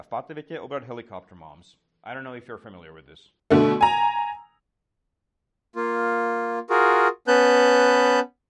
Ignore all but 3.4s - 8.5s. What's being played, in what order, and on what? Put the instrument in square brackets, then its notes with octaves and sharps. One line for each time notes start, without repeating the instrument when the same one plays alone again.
[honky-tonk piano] B2 D3 A3
G#5 A#5
[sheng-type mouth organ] A#3 F4
F4 F#4 G#4 A#4
B3 C#4 B4 A5 F#6 G6